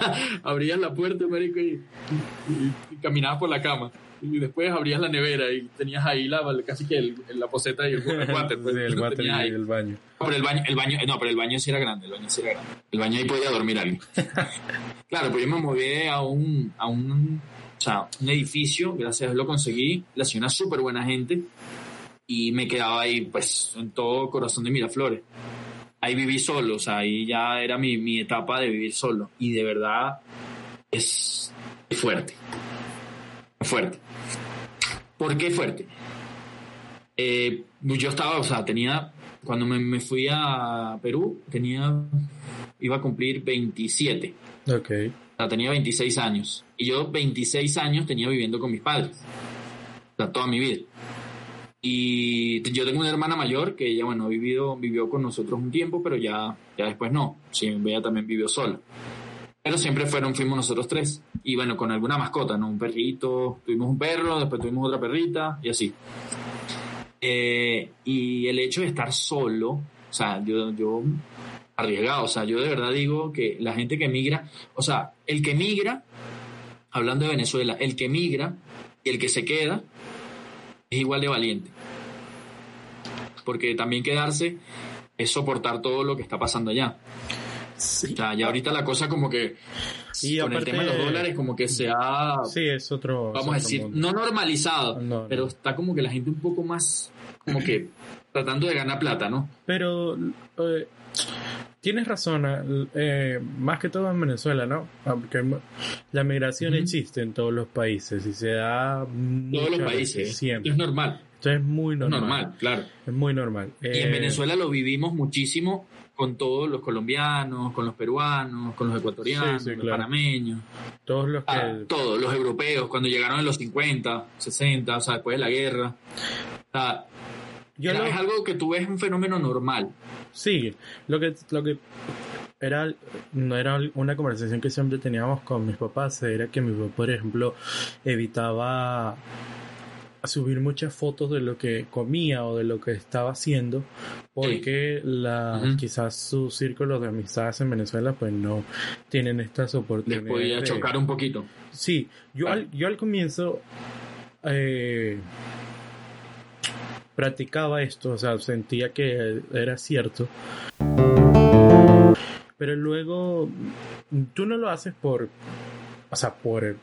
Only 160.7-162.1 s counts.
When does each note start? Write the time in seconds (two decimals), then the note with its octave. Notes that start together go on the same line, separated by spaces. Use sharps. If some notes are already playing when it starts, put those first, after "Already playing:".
160.80 D2
160.98 C3
161.17 D2
161.35 A3
161.53 A2
161.70 F3
161.88 A2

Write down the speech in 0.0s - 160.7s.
abrías la puerta, marico, y, y, y, caminabas por la cama. Y después abrías la nevera y tenías ahí la, casi que el, la poseta y el, el water. Pues, el water y ahí. el baño. No, pero el baño, el baño, no, pero el baño sí era grande, el baño sí era grande. El baño ahí podía dormir alguien. claro, pues yo me moví a un, a un, o sea, un edificio, gracias a Dios lo conseguí, la una súper buena gente y me quedaba ahí, pues, en todo corazón de Miraflores. Ahí viví solo, o sea, ahí ya era mi, mi etapa de vivir solo. Y de verdad es, fuerte. Fuerte. ¿Por qué fuerte? Eh, yo estaba, o sea, tenía, cuando me, me, fui a Perú, tenía, iba a cumplir 27. Ok. O sea, tenía 26 años. Y yo 26 años tenía viviendo con mis padres. O sea, toda mi vida. Y yo tengo una hermana mayor que ella, bueno, vivido, vivió con nosotros un tiempo, pero ya, ya después no. Sí, ella también vivió sola. Pero siempre fueron, fuimos nosotros tres. Y bueno, con alguna mascota, ¿no? Un perrito, tuvimos un perro, después tuvimos otra perrita y así. Eh, y el hecho de estar solo, o sea, yo, yo arriesgado, o sea, yo de verdad digo que la gente que migra, o sea, el que migra, hablando de Venezuela, el que migra y el que se queda es igual de valiente. Porque también quedarse es soportar todo lo que está pasando allá. Sí. O sea, ya ahorita la cosa como que y con aparte, el tema de los dólares como que se ha, sí, es otro, vamos a decir, mundo. no normalizado, no, pero está como que la gente un poco más, como que tratando de ganar plata, ¿no? Pero eh, tienes razón, eh, más que todo en Venezuela, ¿no? Porque la migración existe en todos los países y se da... Todos los países, siempre. Es normal. Esto es muy normal. Normal, claro. Es muy normal. y en eh, Venezuela lo vivimos muchísimo con todos los colombianos, con los peruanos, con los ecuatorianos, los panameños. Todos los que... Ah, todos, los europeos, cuando llegaron en los 50, 60, o sea, después de la guerra. O sea, es algo que tú ves un fenómeno normal. Sí, lo que, lo que era, no era una conversación que siempre teníamos con mis papás, era que mi papá, por ejemplo, evitaba subir muchas fotos de lo que comía o de lo que estaba haciendo porque la quizás sus círculos de amistades en Venezuela pues no tienen estas oportunidades. Les podía chocar un poquito. Sí, yo, al, yo al comienzo eh, practicaba esto, o sea, sentía que era cierto,